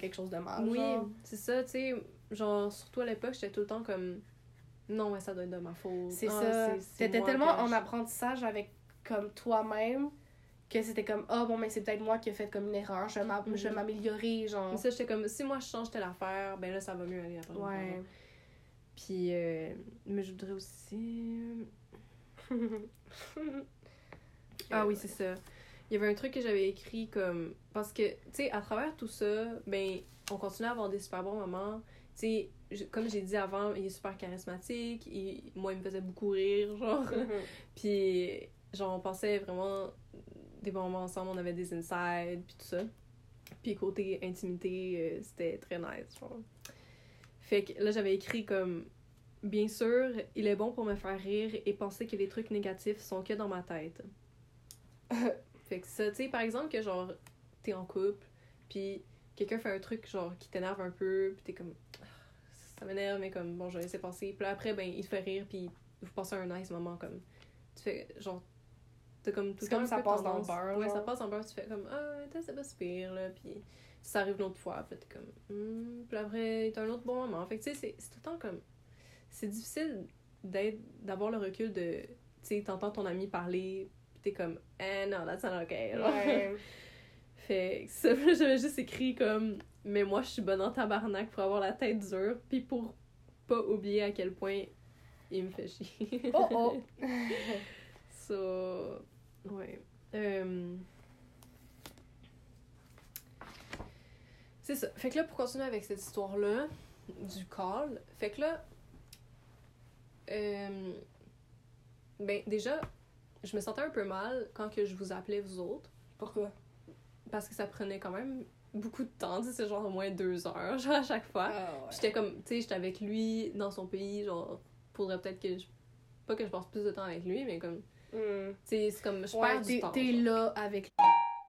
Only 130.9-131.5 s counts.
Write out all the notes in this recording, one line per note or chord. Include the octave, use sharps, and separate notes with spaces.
G5 G#5 A#5